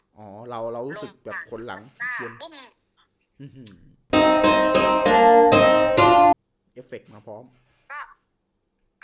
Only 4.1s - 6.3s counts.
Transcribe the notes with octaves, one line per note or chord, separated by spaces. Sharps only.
C4 D#4
C4 D#4
C4 D#4
A#3 D4
C4 D#4
D4 F4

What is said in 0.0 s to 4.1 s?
อ๋อ เราเรารู้สึกแบบขนหลังหน้าเย็นปุ้มอื้อหือ